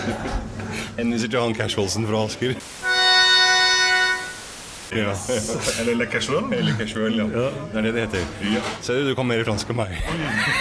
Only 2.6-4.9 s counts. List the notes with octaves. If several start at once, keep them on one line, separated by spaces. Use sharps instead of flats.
F#4 B4 F#5